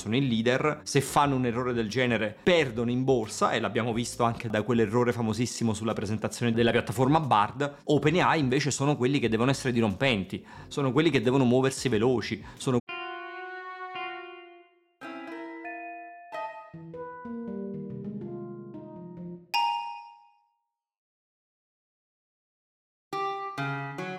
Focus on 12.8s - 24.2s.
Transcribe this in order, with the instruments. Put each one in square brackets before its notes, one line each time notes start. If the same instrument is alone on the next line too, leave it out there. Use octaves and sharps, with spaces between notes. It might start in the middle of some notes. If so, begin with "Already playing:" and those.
[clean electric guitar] F4 [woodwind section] F#4
[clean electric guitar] F4
[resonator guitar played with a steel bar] C4 C#4 E4
E4 A#4
[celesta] F5 A6 D#7
[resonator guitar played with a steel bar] D#5 E5 A5
[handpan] E3
B4
A#3
G3
D#3
C3
G#3
F4
D#4
F3
F3
[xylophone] G#5 A#5
[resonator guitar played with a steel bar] G4
C#3
F#3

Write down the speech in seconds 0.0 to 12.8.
sono i leader. Se fanno un errore del genere, perdono in borsa, e l'abbiamo visto anche da quell'errore famosissimo sulla presentazione della piattaforma Bard. OpenAI invece sono quelli che devono essere dirompenti, sono quelli che devono muoversi veloci, sono